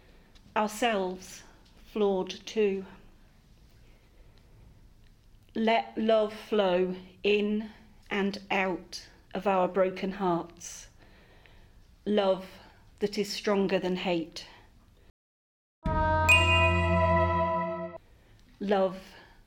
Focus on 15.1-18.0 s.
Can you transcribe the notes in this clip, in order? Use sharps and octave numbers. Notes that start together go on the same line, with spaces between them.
F2 D#4
F3 E5 B5 D#7 F7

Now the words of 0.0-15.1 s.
ourselves, flawed too. Let love flow in and out of our broken hearts. Love that is stronger than hate.